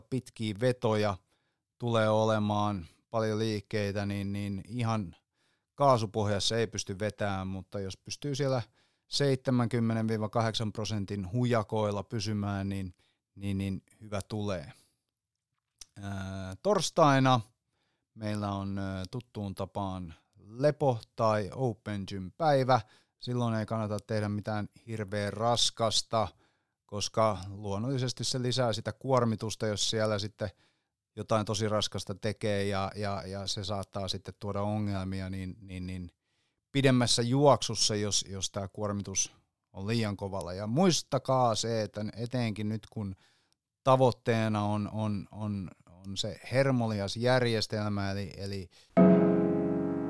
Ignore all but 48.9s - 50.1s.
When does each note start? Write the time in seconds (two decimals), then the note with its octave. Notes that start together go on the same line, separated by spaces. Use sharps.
48.97 F#2 C#3 E3 F#3 G#3 C4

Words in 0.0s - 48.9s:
pitkiä vetoja, tulee olemaan paljon liikkeitä, niin, niin ihan kaasupohjassa ei pysty vetämään, mutta jos pystyy siellä– 70-8 prosentin hujakoilla pysymään, niin, niin, niin hyvä tulee. Ää, torstaina meillä on ää, tuttuun tapaan lepo tai open gym päivä. Silloin ei kannata tehdä mitään hirveän raskasta, koska luonnollisesti se lisää sitä kuormitusta, jos siellä sitten jotain tosi raskasta tekee ja, ja, ja se saattaa sitten tuoda ongelmia, niin, niin, niin pidemmässä juoksussa, jos, jos tämä kuormitus on liian kovalla. Ja muistakaa se, että etenkin nyt kun tavoitteena on, on, on, on se hermolias järjestelmä, eli, eli